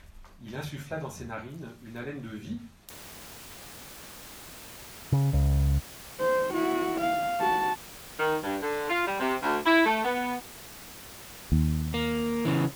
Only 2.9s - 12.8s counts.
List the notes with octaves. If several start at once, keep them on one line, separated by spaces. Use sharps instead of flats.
C#3
C#2
C5
E4 F#4
F5
F#4 A5
D#3
G2
D3
F4
G3
C3
D2
E4
A3
B3
D#2
A#3
C#3 E3